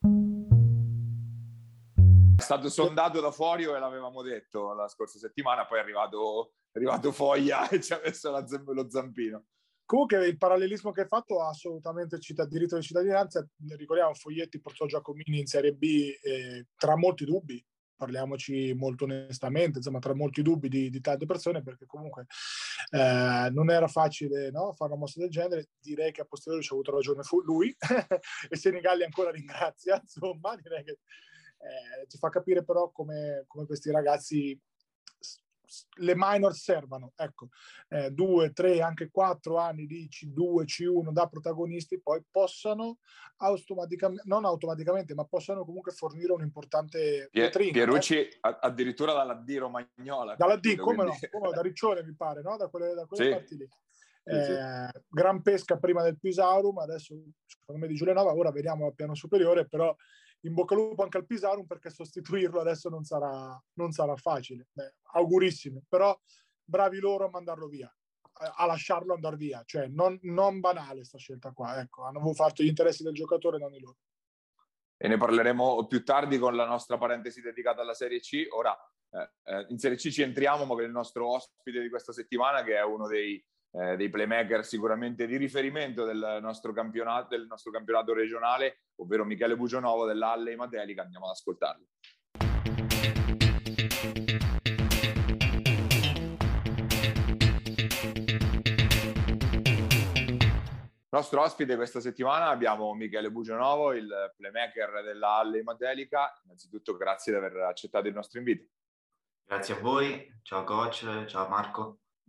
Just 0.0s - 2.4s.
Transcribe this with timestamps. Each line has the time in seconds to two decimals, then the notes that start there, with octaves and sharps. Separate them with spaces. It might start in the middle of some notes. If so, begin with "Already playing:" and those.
0.04 G#3
0.51 A#2
1.98 F#2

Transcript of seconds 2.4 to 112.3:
stato sondato da Forio e l'avevamo detto la scorsa settimana, poi è arrivato, è arrivato Foglia e ci ha messo la, lo zampino. Comunque il parallelismo che hai fatto ha assolutamente cittad- diritto di cittadinanza. Ricordiamo, Foglietti portò Giacomini in Serie B eh, tra molti dubbi, parliamoci molto onestamente, insomma, tra molti dubbi di, di tante persone, perché comunque eh, non era facile no, fare una mossa del genere. Direi che a posteriori ci ha avuto ragione fu lui e Senigalli ancora ringrazia, insomma, direi che eh, ci fa capire però come, come questi ragazzi le minor servano, ecco, eh, due, tre, anche quattro anni di C2, C1 da protagonisti, poi possano automaticamente, non automaticamente, ma possano comunque fornire un importante vetrina. Pierucci eh. addirittura dalla D romagnola. Dalla D, come quindi... no, come no, da Riccione mi pare, no? Da quelle, da quelle sì. parti lì. Eh, gran pesca prima del Pisaurum, adesso secondo me di Giulianova, ora vediamo al piano superiore, però in bocca al lupo anche al Pisarum perché sostituirlo adesso non sarà, non sarà facile. Beh, augurissime, però bravi loro a mandarlo via. a lasciarlo andare via. Cioè, non, non banale questa scelta qua. Ecco, hanno fatto gli interessi del giocatore, non i loro. E ne parleremo più tardi con la nostra parentesi dedicata alla Serie C. Ora, eh, eh in Serie C ci entriamo, ma con il nostro ospite di questa settimana, che è uno dei, eh, dei playmaker sicuramente di riferimento del nostro, campionato, del nostro campionato regionale, ovvero Michele Bugionovo dell'Alle Matelica. Andiamo ad ascoltarlo. Nostro ospite questa settimana abbiamo Michele Bugionovo, il playmaker della Halle Matelica. Innanzitutto grazie di aver accettato il nostro invito. Grazie a voi, ciao coach, ciao Marco.